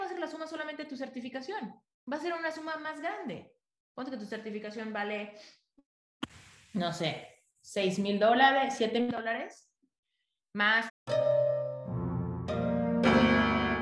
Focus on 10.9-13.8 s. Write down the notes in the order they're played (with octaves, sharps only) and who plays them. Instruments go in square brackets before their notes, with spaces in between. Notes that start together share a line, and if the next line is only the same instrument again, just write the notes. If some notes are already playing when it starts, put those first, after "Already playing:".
[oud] C3 D5 D#5
[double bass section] C2 F2 B2
[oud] F3 G3 D#5 [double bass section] A#3
[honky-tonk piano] G1 D2 [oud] E4 C5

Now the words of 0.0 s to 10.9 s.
va a ser la suma solamente de tu certificación, va a ser una suma más grande. Ponte que tu certificación vale, no sé, 6 mil dólares, 7 mil dólares más